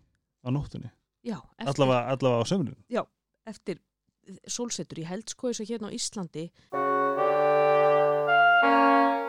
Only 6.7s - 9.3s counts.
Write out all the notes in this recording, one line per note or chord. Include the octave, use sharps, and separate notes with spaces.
C#3 F#4
D3 G4
F5
A#3 C#4